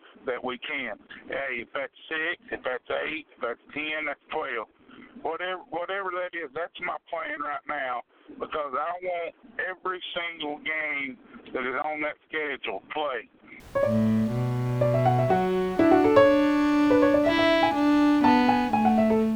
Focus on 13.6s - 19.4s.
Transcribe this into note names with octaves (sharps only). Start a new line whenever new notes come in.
C#5
A2 D5
B2
D5
E5
F#5
E5
F#3 F#4
D4 E4
F#4
A4
C#5
D4
B4
C#5
D5
E4 E5
E5
G#5
D4
B3 A5
G#5
A3 G#5
F#5
E5
A4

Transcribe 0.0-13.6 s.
that we can. Hey, if that's six, if that's eight, if that's ten, that's twelve. Whatever whatever that is, that's my plan right now because I want every single game that is on that schedule play.